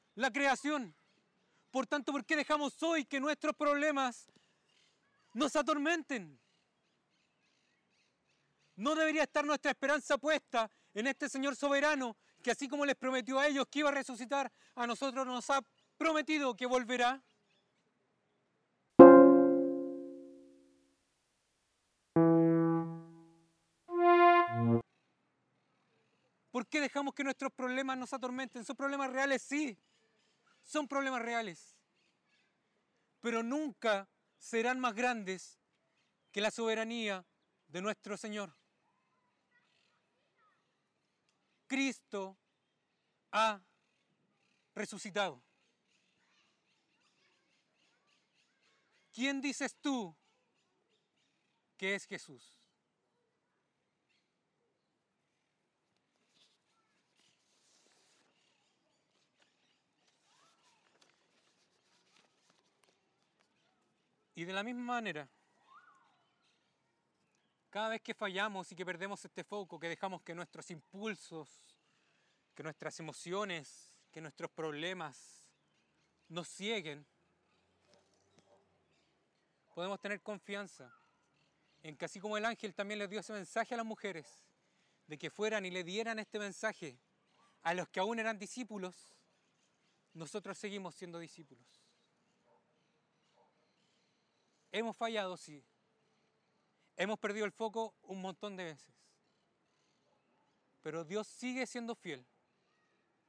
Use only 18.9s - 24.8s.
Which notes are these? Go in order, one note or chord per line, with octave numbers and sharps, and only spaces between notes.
C#4 F4 C5
E3
F4
A#2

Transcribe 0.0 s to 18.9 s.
la creación. Por tanto, ¿por qué dejamos hoy que nuestros problemas nos atormenten? No debería estar nuestra esperanza puesta en este Señor soberano que así como les prometió a ellos que iba a resucitar, a nosotros nos ha prometido que volverá.